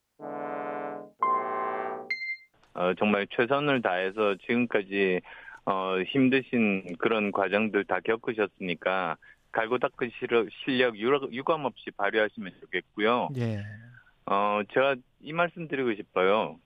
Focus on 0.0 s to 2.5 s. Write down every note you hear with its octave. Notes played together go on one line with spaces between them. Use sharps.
E2 D3 G#3
B1 A2 G4 C6
C7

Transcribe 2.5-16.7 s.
어, 정말 최선을 다해서 지금까지 어, 힘드신 그런 과정들 다 겪으셨으니까 갈고 닦은 실력 유감 없이 발휘하시면 좋겠고요. 예. 어, 제가 이 말씀 드리고 싶어요.